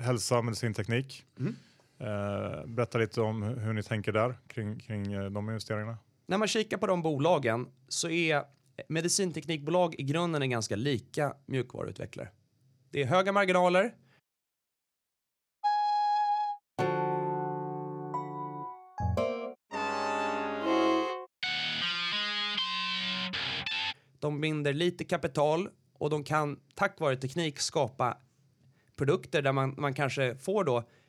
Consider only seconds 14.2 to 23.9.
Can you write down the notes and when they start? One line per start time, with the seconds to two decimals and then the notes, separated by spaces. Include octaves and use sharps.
15.63 G#5
16.79 D3 F3 F#4 F#5 A5
18.14 F#5 B5
18.98 F2 A2 G#5
19.17 A#3 C5 D5 E5
19.73 G2 G#3 C#4 D#4 F#4 A5
20.63 E4 F#4 G#4 A4 C5
21.44 D#2 F#5
21.82 F3
22.13 G#3
22.59 F#3 C6
23.34 C2 F#2
23.67 C4 A5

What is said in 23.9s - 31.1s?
de binder lite kapital och de kan tack vare teknik skapa produkter där man, man kanske får då